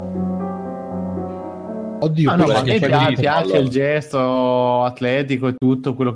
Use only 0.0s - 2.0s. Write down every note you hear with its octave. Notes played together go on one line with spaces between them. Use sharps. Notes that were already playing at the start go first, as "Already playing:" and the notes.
Already playing: F#2 C4
F#3
G4
C4
F#2
F#3
D#4
A3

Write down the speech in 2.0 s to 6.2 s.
Oddio, Ah, no, ma a me che piace, piace il gesto atletico e tutto quello